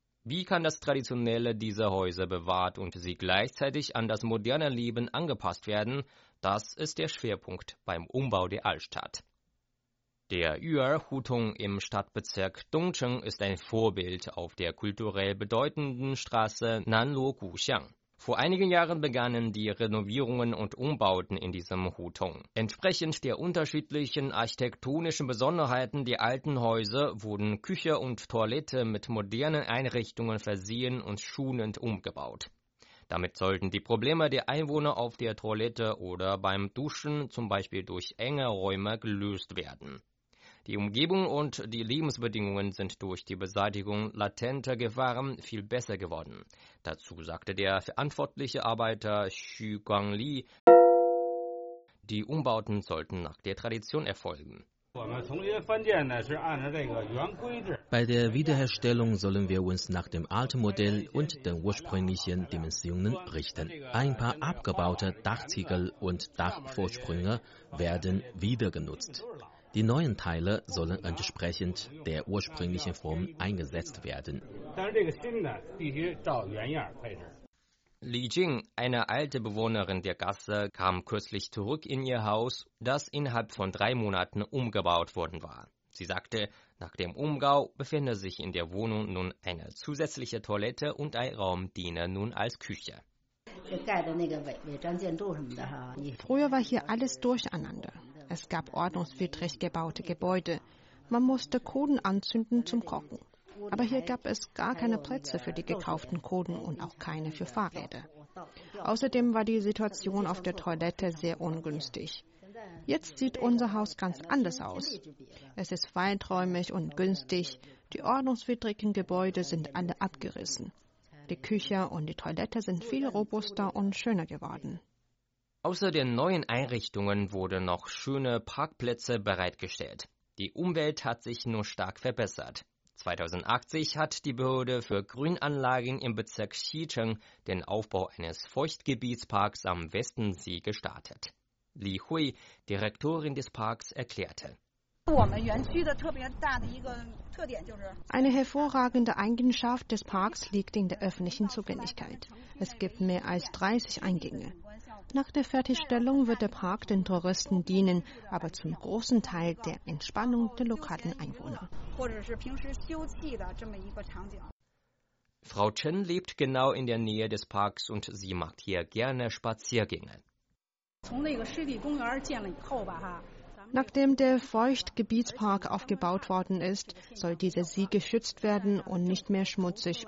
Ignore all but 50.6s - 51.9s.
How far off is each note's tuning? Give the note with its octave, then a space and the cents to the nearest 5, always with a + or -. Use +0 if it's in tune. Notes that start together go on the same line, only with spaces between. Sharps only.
F4 +0 B4 -5 F5 -15